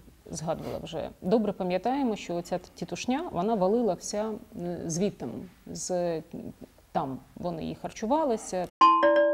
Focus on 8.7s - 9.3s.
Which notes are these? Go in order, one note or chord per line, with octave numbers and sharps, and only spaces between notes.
E4 A5 C6
E4 D5
D5